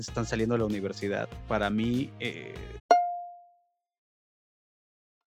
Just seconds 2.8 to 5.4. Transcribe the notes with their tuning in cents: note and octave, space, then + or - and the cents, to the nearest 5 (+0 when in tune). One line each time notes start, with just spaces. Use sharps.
F5 +10